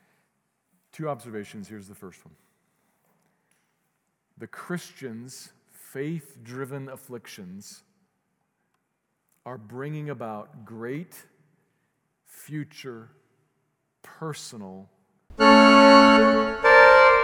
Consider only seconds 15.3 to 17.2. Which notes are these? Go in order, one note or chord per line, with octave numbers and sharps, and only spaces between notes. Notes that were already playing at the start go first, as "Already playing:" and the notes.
A3 C#4 A4 C#5 F6 F#6
A#4 C5 D5 A5